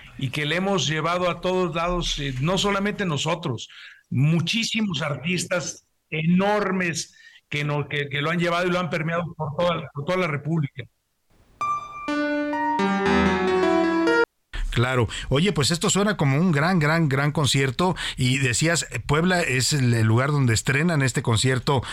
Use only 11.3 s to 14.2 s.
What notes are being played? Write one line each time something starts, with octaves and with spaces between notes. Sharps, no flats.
D6
D4
A#5
G3
E2
F#3
F#4
E4
E4
A#4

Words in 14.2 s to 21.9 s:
Claro. Oye, pues esto suena como un gran, gran, gran concierto. Y decías, Puebla es el lugar donde estrenan este concierto.